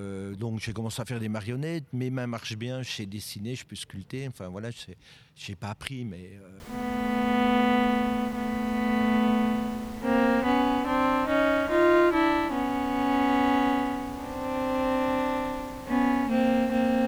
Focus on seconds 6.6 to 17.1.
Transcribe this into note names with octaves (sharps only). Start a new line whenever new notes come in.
A3 B3
A3 B3
A#3 C4
B3 C#4
C4 D4
C#4 D#4
D#4 F4
D4 E4
B3 C#4
C4 D4
B3 C#4
A#3 C4
A#3 C4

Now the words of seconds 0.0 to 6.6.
donc j'ai commencé à faire des marionnettes, mes mains marchent bien, je sais dessiner, je peux sculpter, enfin voilà, je n'ai pas appris, mais